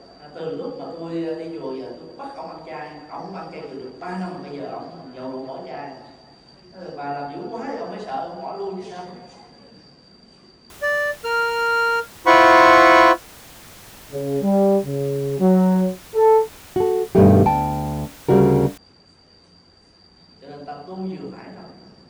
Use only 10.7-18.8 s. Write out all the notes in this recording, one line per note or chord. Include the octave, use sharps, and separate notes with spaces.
D5
A#4 F6
E4 F4 C5 F#5 B5 C#6
C#3
G3
C#3
F#3
A4
F#4 A4
G2 B2 D#3 G3 A3 G4
D2 G5 A5
D2 C#3 G3 F#4 A#4